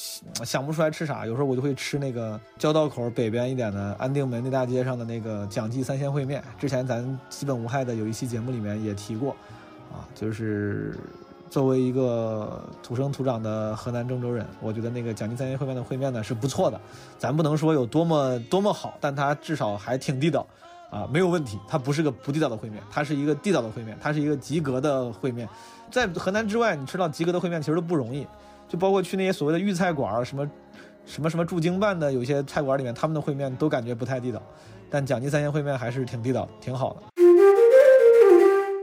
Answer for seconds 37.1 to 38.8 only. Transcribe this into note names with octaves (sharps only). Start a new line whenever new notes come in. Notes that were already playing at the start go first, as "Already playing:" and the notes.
F4
G4
A#4
C5
D5
C5
A#4
A#4
G4
F4
G4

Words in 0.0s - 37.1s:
想不出来吃啥，有时候我就会吃那个交道口北边一点的安定门那大街上的那个蒋记三鲜烩面。之前咱基本无害的有一期节目里面也提过，啊，就是作为一个土生土长的河南郑州人，我觉得那个蒋记三鲜烩面的烩面呢是不错的，咱不能说有多么多么好，但它至少还挺地道。啊，没有问题，它不是个不地道的烩面，它是一个地道的烩面，它是一个及格的烩面。在河南之外，你吃到及格的烩面其实都不容易，就包括去那些所谓的豫菜馆，什么什么什么驻京办的有些菜馆里面，他们的烩面都感觉不太地道。但蒋记三鲜烩面还是挺地道，挺好的。